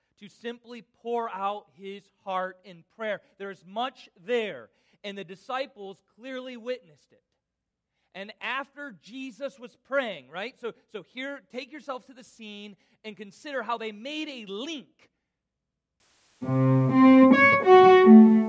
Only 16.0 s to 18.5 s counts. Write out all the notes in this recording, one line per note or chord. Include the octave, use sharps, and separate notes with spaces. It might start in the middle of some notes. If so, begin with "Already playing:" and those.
C3
C4
C#5
F#4
A3